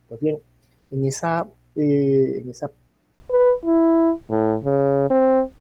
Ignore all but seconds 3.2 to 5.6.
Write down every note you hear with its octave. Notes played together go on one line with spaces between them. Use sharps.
B4
E4
A2
C#3
C4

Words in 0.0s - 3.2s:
Pues bien, en esa, eh, en esa